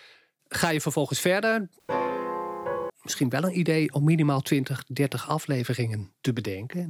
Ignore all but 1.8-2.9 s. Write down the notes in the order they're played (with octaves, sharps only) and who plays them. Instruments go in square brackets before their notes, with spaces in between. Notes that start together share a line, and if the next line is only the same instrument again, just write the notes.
[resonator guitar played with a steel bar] F3 G#3 C4 F4 G#4 [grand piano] B4 C#5
[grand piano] B4 C#5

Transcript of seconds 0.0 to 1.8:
Ga je vervolgens verder.